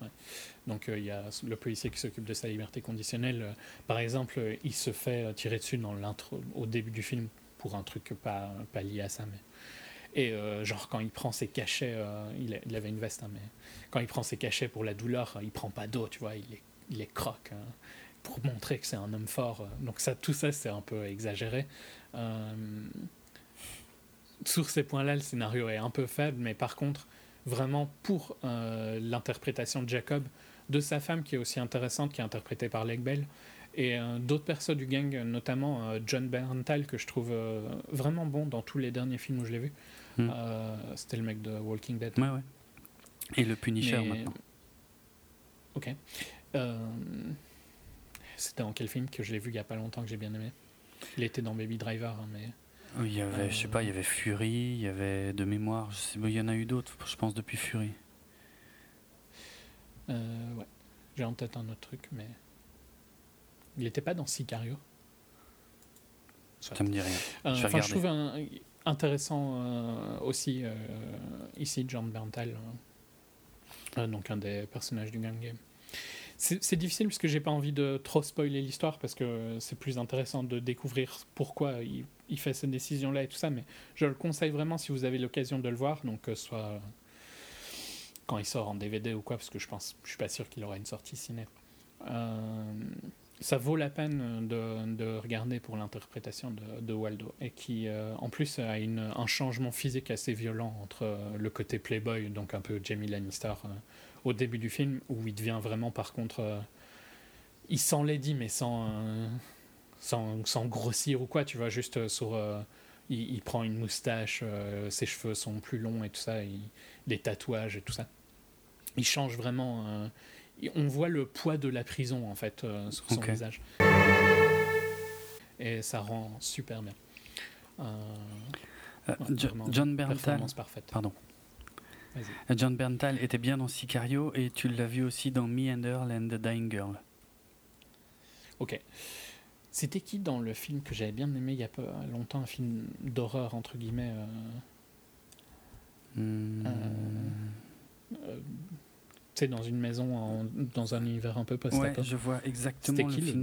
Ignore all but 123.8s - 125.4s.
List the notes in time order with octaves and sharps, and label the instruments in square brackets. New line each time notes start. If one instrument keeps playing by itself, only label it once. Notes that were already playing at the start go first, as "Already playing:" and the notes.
Already playing: [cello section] G2 D#3 F#3 A4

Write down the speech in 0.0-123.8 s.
Donc euh, il y a le policier qui s'occupe de sa liberté conditionnelle. Euh, par exemple, euh, il se fait tirer dessus dans l'intro au début du film pour un truc pas, lié à ça. Et genre quand il prend ses cachets, il, avait une veste, hein, mais quand il prend ses cachets pour la douleur, il prend pas d'eau, tu vois, il est croque hein, pour montrer que c'est un homme fort. Donc ça, tout ça, c'est un peu exagéré. sur ces points-là, le scénario est un peu faible, mais par contre, vraiment pour euh, l'interprétation de Jacob, de sa femme qui est aussi intéressante, qui est interprétée par Leg Bell, et euh, d'autres personnes du gang, notamment euh, John Berntal, que je trouve vraiment bon dans tous les derniers films où je l'ai vu. Hmm. C'était le mec de Walking Dead. Ouais, ouais. Et le Punisher maintenant. Ok. C'était en quel film que je l'ai vu il y a pas longtemps que j'ai bien aimé? Il était dans Baby Driver, hein, mais. Il y avait, je sais pas, il y avait Fury, il y avait de mémoire, je sais, il y en a eu d'autres, je pense, depuis Fury. ouais. J'ai en tête un autre truc, mais. Il n'était pas dans Sicario Ça me dit rien. je, je trouve intéressant aussi ici John Berntal, donc un des personnages du Gang Game. C'est difficile parce que j'ai pas envie de trop spoiler l'histoire parce que c'est plus intéressant de découvrir pourquoi il, fait cette décision-là et tout ça. Mais je le conseille vraiment si vous avez l'occasion de le voir, donc euh, soit quand il sort en DVD ou quoi, parce que je pense, je suis pas sûr qu'il aura une sortie ciné. Euh, ça vaut la peine de, regarder pour l'interprétation de, Waldo et qui euh, en plus a un changement physique assez violent entre euh, le côté playboy donc un peu Jamie Lannister au début du film où il devient vraiment par contre il sent Lady mais sans, sans, sans grossir ou quoi tu vois juste sur il, prend une moustache ses cheveux sont plus longs et tout ça il, des tatouages et tout ça il change vraiment on voit le poids de la prison en fait euh, sur son visage